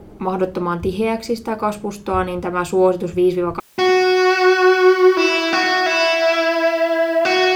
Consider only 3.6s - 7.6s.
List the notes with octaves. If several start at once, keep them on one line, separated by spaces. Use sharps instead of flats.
F#4
E4
F#4
E4
F#4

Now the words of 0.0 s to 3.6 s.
mahdottoman tiheäksi sitä kasvustoa, niin tämä suositus 5-8